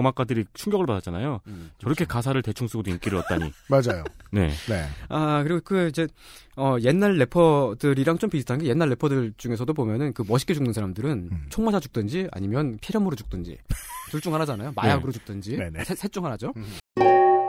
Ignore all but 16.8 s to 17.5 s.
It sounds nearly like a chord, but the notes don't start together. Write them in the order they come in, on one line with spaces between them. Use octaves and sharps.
F#4 G5 C#5 D#5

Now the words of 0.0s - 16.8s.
음악가들이 충격을 받았잖아요. 음, 저렇게 가사를 대충 쓰고도 인기를 얻다니. 맞아요. 네. 네. 아, 그리고 그, 이제, 어, 옛날 래퍼들이랑 좀 비슷한 게 옛날 래퍼들 중에서도 보면은 그 멋있게 죽는 사람들은 음. 총 맞아 죽든지 아니면 폐렴으로 죽든지. 둘중 하나잖아요. 마약으로 네. 죽든지. 네네. 셋, 셋중 하나죠.